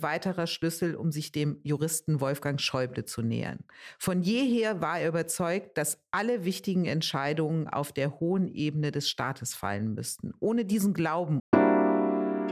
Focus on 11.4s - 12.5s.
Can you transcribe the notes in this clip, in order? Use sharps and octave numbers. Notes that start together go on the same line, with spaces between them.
G3 A#3 C4 D4 E4 F#4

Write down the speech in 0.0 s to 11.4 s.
weiterer Schlüssel, um sich dem Juristen Wolfgang Schäuble zu nähern. Von jeher war er überzeugt, dass alle wichtigen Entscheidungen auf der hohen Ebene des Staates fallen müssten. Ohne diesen Glauben,